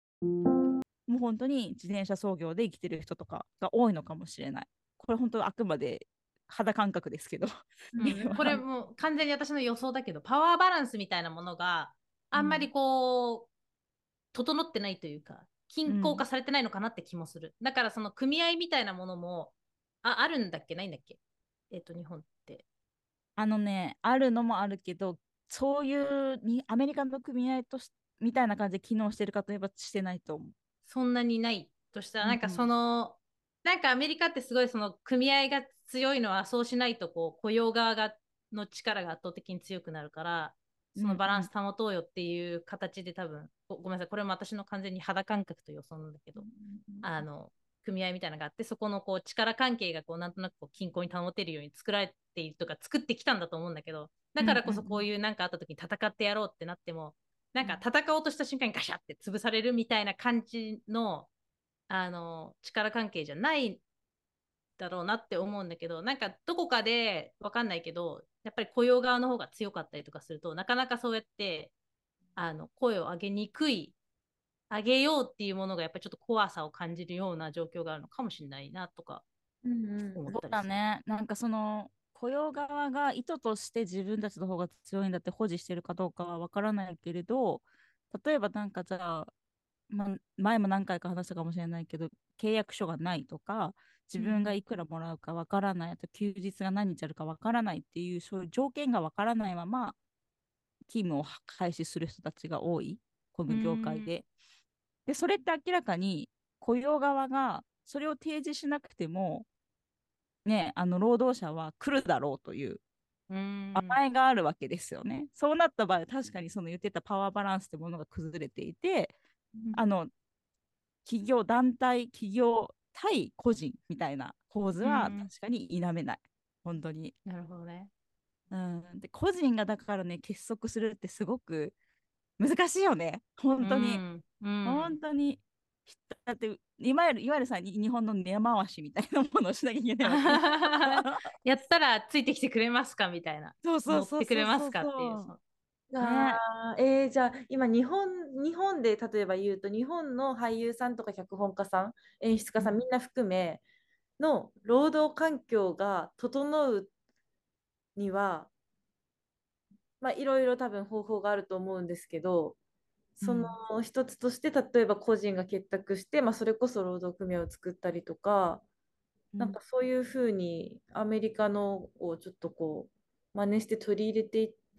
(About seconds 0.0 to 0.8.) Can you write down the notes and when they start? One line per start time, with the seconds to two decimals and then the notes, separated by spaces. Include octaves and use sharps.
0.22 F3
0.45 C4 F4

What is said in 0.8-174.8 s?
もう本当に自転車操業で生きてる人とかが多いのかもしれない。これ本当あくまで肌感覚ですけど。うん これもう完全に私の予想だけど、パワーバランスみたいなものがあんまりこう、整ってないというか、均衡化されてないのかなって気もする。だからその組合みたいなものも、あ、あるんだっけ？ないんだっけ？えっ、と、日本って。あのね、あるのもあるけど、そういうにアメリカの組合としみたいな感じで機能してるかといえばしてないと思う。そんなにないとしたら、うんうんなんかその、なんかアメリカってすごいその組合が強いのはそうしないとこう雇用側がの力が圧倒的に強くなるから、そのバランス保とうよっていう形で多分、ごごめんなさい、これも私の完全に肌感覚と予想なんだけど、あの、組合みたいなのがあって、そこのこう力関係がこうなんとなくこう均衡に保てるように作られているとか作ってきたんだと思うんだけど、だからこそこういうなんかあった時に戦ってやろうってなっても、なんか戦おうとした瞬間にガシャって潰されるみたいな感じの、あの、力関係じゃないだろうなって思うんだけど、なんかどこかでわかんないけど、やっぱり雇用側の方が強かったりとかすると、なかなかそうやって、あの、声を上げにくい、上げようっていうものがやっぱりちょっと怖さを感じるような状況があるのかもしれないなとか思ったりする。だね。なんかその雇用側が意図として自分たちの方が強いんだって保持してるかどうかはわからないけれど、例えばなんかじゃあ、まあ、前も何回か話したかもしれないけど契約書がないとか自分がいくらもらうかわからない、あと休日が何日あるかわからないっていうそういう条件がわからないまま勤務を開始する人たちが多いこの業界で。でそれって明らかに雇用側がそれを提示しなくてもねあの労働者は来るだろうという甘えがあるわけですよね。そうなった場合確かにその言ってたパワーバランスってものが崩れていて、あの企業団体企業対個人みたいな構図は確かに否めない、本当に。なるほどね。うん、で個人がだからね結束するってすごく難しいよね。本当に、うん。うん。本当に。だっていわゆるいわゆるさに日本の根回しみたいなものをしなきゃいけない やったらついてきてくれますかみたいな。そうそう乗そうそう。ってくれますかっていう。そうあーえーじゃあ今日本日本で例えば言うと日本の俳優さんとか脚本家さん演出家さんみんな含めの労働環境が整うにはまあいろいろ多分方法があると思うんですけどその一つとして例えば個人が結託して、まあ、それこそ労働組合を作ったりとかなんかそういうふうにアメリカのをちょっとこう真似して取り入れてい